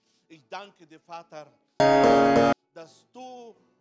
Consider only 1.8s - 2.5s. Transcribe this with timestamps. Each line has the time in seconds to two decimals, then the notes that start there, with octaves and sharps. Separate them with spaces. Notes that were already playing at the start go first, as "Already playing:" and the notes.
Already playing: C#3 D#4
2.04 A#2
2.36 A#2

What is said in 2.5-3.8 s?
dass du